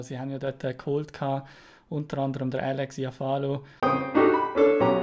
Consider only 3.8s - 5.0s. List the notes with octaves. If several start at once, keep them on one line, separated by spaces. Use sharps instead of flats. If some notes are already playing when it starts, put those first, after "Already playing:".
C#3 C4 C5 G5 D#6
D4 D#4 F#4 G4 A4
B5
C#4 D4 A4 C#5
B1 C#4 F#4 G4 A#5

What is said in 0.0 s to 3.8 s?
sie haben ja dort geholt, gehabt, unter anderem der Alex Iafalo,